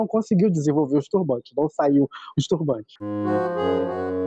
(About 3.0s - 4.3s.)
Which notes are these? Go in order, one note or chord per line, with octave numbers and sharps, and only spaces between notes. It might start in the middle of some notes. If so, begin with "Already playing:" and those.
Already playing: G#2
F3 F#4
F#2 G#4
F#2 F#4